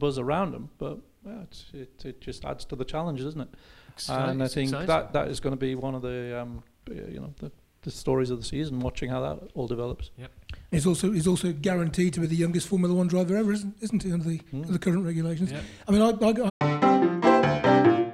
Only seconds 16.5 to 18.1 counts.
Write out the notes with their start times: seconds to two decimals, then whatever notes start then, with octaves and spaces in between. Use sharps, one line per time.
16.61 D3
16.82 G3 C4 G4
17.02 F3
17.22 A#3 E4 G4 C5
17.43 D2
17.64 C3 G3 D4 G4
17.84 A#2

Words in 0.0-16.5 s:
buzz around him, but well, it, it just adds to the challenge, doesn't it? Exci- and I think exciting. that that is going to be one of the um, uh, you know the, the stories of the season, watching how that all develops. He's also he's also guaranteed to be the youngest Formula One driver ever, isn't, isn't he, under the, Hmm. the current regulations? Yeah. I mean, I, I,